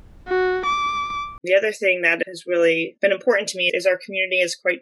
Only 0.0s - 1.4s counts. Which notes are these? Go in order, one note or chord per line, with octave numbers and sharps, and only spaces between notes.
F#4
D6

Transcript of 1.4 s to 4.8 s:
The other thing that has really been important to me is our community is quite